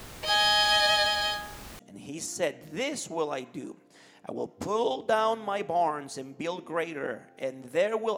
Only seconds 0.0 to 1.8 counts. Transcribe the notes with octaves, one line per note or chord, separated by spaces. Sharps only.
D#5 G#5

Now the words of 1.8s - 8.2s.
And he said, This will I do. I will pull down my barns and build greater, and there will